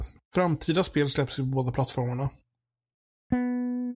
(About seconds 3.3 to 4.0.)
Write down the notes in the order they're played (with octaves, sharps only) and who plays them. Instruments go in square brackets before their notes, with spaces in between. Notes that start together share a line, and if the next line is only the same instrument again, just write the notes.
[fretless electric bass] B3